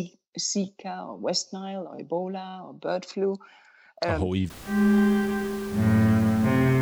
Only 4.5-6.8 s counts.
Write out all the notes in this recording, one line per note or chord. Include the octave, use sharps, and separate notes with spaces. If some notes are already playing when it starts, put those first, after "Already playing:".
G#3 G4
F#2 A2
C3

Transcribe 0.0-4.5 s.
Zika og West Nile og Ebola og bird flu. Og HIV.